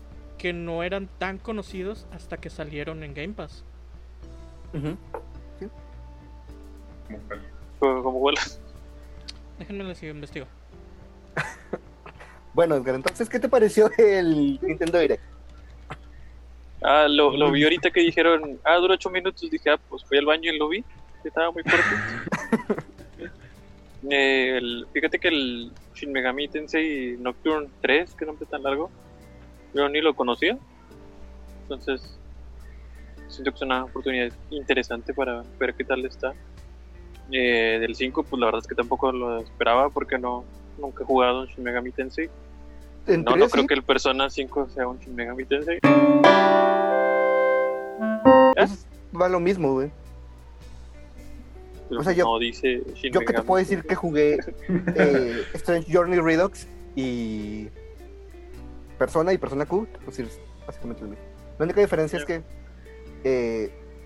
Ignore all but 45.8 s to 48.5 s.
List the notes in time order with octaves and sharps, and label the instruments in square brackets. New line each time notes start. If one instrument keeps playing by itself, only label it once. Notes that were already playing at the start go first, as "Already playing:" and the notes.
[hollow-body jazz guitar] C#3 D4
[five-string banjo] G3 D4 [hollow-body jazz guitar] E4 [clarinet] F#4
[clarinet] C5
A3
[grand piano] C4 [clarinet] A#5